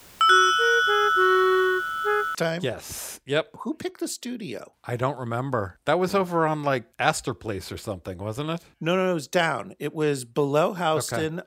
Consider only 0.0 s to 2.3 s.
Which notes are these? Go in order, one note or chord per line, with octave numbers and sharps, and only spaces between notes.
E6
F#4 F#6
A#4
G#4
F#4
G#4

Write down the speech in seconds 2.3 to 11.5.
time. Yes. Yep. Who picked the studio? I don't remember. That was over on like Astor Place or something, wasn't it? No, no, no, it was down. It was below Houston.